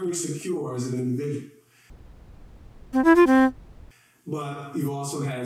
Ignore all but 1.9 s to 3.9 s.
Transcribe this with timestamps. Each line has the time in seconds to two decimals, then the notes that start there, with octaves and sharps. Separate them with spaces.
2.93 C4
3.04 E4
3.16 F4
3.27 C4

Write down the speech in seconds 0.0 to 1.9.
very secure as an individual,